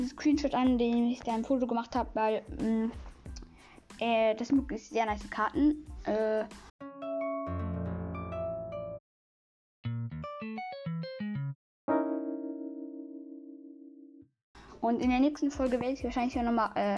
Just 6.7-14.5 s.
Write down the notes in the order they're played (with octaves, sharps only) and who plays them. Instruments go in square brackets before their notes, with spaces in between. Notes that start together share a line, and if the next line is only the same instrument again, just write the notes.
[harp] C#4
E5
C#6
F2
A3
A#2
A1
D6
E5
D5
[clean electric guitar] A#2
D#2
D5
A3
F#5
C#5
E3
C5
G#3
C#3
[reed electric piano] C#4 D#4 E4 A#4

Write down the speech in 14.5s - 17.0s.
und in der nächsten Folge werde ich wahrscheinlich auch nochmal, äh,